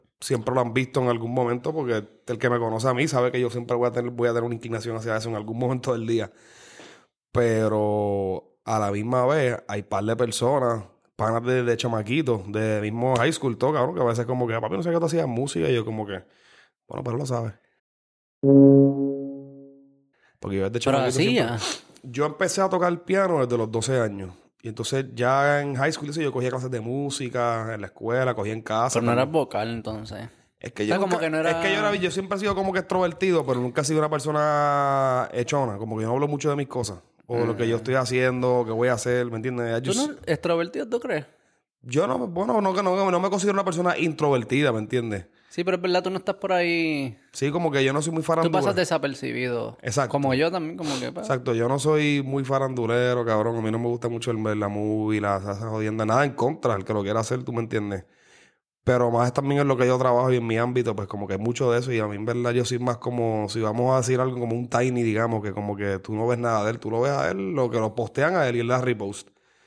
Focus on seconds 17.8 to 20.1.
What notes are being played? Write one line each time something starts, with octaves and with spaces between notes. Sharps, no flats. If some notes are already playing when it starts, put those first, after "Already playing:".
C#3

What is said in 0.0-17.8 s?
siempre lo han visto en algún momento porque el que me conoce a mí sabe que yo siempre voy a tener, voy a tener una inclinación hacia eso en algún momento del día. Pero a la misma vez hay par de personas, panas de, de chamaquitos, de mismo high school, todo cabrón, que a veces como que papi no sé qué tú hacías música y yo como que, bueno, pero lo sabes.